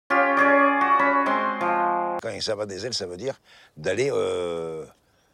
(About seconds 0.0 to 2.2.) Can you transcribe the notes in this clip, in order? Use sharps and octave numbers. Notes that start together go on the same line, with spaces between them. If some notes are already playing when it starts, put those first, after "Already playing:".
C#4 F4 G4
C#4 G#4 D5
F#4
C#4 B5
G#3 C4 C6
F3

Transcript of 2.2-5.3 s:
Quand ça bat des ailes, ça veut dire d'aller euh,